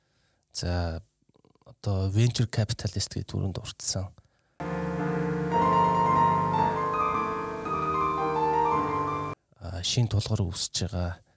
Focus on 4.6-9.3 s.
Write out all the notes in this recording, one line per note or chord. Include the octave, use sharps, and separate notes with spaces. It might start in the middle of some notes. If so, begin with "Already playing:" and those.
Already playing: D#2 D3 F3
D#2 D3 F3
G1 G2 F3 A3 A#5
C6
A#5
C6
A#5
G1 G2 F3 A3 C6
A#5
A5
A1 A2 A3 A#5
C6
D#6
D6
C6
A1 A2 A3 D6
D#2 D#3 G3 D#6
D6
D#6
C6
D6
D#2 D#3 G3 G5
A5
A#5
D6
A1 G2 D3 A3 C6
C6
D6